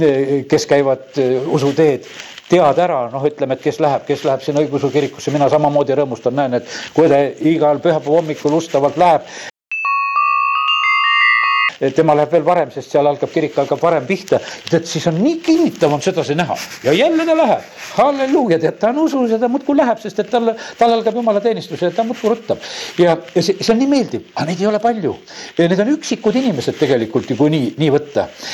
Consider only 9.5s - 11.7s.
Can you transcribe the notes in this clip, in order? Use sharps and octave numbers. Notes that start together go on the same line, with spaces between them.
E7
C#6
D6
D#6
F7
C7
A#6
B6
C#6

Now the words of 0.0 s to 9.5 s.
kes käivad usuteed tead ära, noh, ütleme, et kes läheb, kes läheb sinna õigeusu kirikusse, mina samamoodi rõõmustan, näen, et kui ta igal pühapäeva hommikul ustavalt läheb,